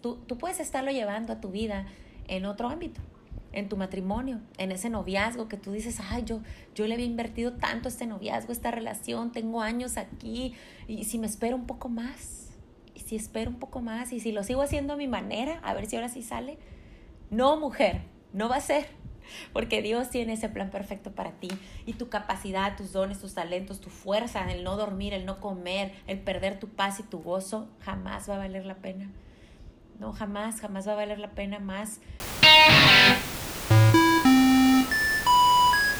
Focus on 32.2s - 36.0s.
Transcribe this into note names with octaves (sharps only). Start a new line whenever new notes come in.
D#4
D#2 C#3
G3 B3
A2
E4
C4
A6
B5
G#6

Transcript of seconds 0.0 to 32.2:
Tú, tú puedes estarlo llevando a tu vida en otro ámbito en tu matrimonio, en ese noviazgo que tú dices, ay, yo, yo le había invertido tanto este noviazgo, esta relación, tengo años aquí, y si me espero un poco más, y si espero un poco más, y si lo sigo haciendo a mi manera, a ver si ahora sí sale. No, mujer, no va a ser, porque Dios tiene ese plan perfecto para ti, y tu capacidad, tus dones, tus talentos, tu fuerza, el no dormir, el no comer, el perder tu paz y tu gozo, jamás va a valer la pena. No, jamás, jamás va a valer la pena más